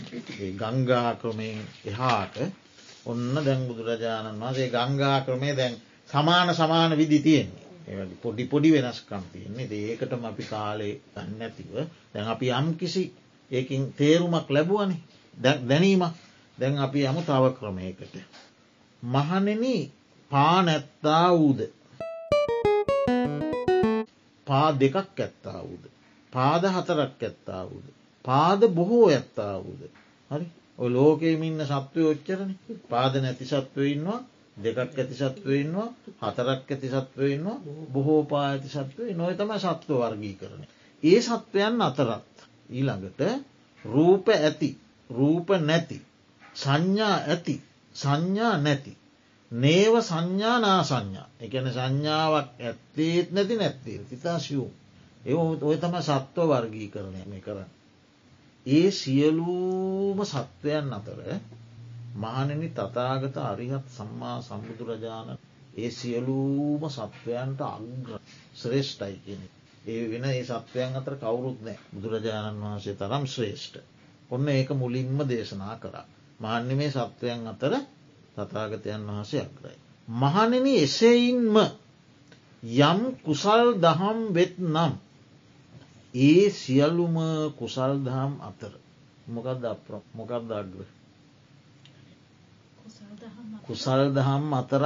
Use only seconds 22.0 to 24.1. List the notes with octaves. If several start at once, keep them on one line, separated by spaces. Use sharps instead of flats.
E5
D5
A#4
G#4
C#5
B3
D3
D#4
B4
F#4
A3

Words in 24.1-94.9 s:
පා දෙකක් ඇත්තා වූද. පාද හතරක් ඇත්තා වූද. පාද බොහෝ ඇත්තා වූද. හරි ඔ ලෝකෙම ඉන්න සත්වය ඔච්චරන පාද නැති සත්වයන්නවා දෙකක් ඇති සත්වයන්නවා හතරක් ඇති සත්වයන්නවා බොහෝ පා ඇති සත්වය නොය තම සත්ව වර්ගී කරන. ඒ සත්වයන් අතරත් ඊළඟට රූප ඇති රූප නැති සංඥා ඇති සංඥා නැති. නේව සංඥා නා සංඥා එකන සංඥාවක් ඇත්තේත් නැති නැත්තේ තිතා සියුම්. ඒ ඔය තම සත්ව වර්ගී කරනය මේ කරන්න. ඒ සියලූම සත්වයන් අතර මහනෙනි තතාගත අරිහත් සම්මා සම්බුදුරජාණන් ඒ සියලූම සත්වයන්ට අංග්‍ර ශ්‍රේෂ්ඨයි කියෙන. ඒ වෙන ඒ සත්වයන් අතර කවුරුත් නෑ බුදුරජාණන් වහන්සේ තරම් ශ්‍රේෂ්ඨ. ඔන්න ඒක මුලින්ම දේශනා කරා. මාන්‍ය මේ සත්වයන් අතර තතාගතයන් වහන්සේ අග්‍රයි. මහනෙන එසෙයින්ම යම් කුසල් දහම් වෙත් නම් ඒ සියල්ලුම කුසල් දහම් අතර මොකක්ද මොකක්ද අග්‍ර? කුසල් දහම් අතර.